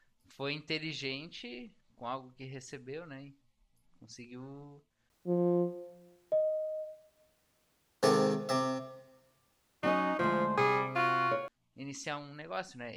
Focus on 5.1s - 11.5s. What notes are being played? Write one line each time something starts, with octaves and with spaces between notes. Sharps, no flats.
F3
D#5
G#2 C3 D#3 A4 E5
C3 E5
F#3 C#4 D#4 F#4 D#5
D2 F3 G#3 C5
C3 G3 G#4
F4 F#4
C#5